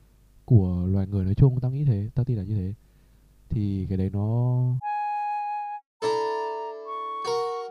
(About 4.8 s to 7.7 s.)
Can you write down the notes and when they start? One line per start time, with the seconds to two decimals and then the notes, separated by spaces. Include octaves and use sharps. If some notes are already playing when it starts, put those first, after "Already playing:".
4.81 G#5
6.02 D4 E4 A4 A#5
6.86 C#6
7.25 F#4 A#4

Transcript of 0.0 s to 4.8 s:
của loài người nói chung tao nghĩ thế tao tin là như thế. Thì cái đấy nó